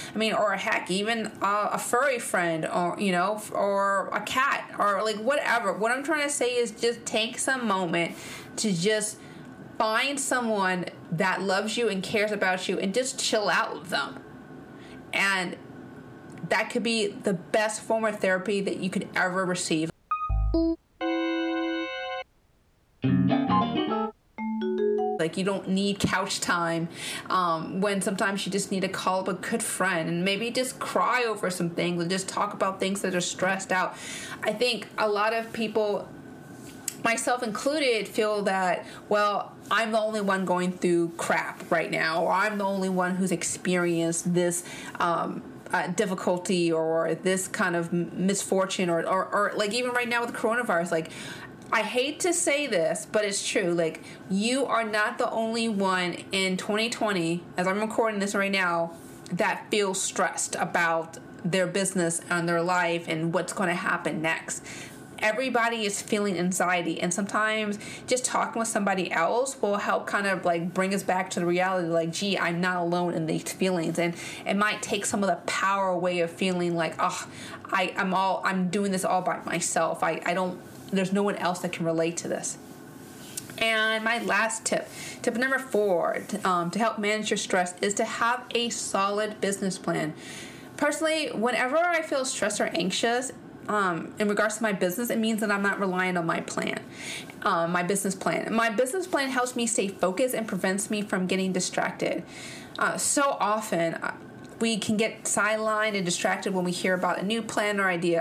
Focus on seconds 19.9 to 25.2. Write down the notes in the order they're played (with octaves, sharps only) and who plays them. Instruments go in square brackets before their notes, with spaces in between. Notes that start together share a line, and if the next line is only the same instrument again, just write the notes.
[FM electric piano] D#6
G#1
E4
[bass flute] E4 [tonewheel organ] C5 F#5
[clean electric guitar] F#2 C3
D3 B3 C#4 E5 F5 G5
F#2 B2 A#3 G4 G#5 C6
D#2 G3 A#3 F5
D#4 F#4 G4
A3 G#4 A4 E5
[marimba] A3
F#4
G#4
F#5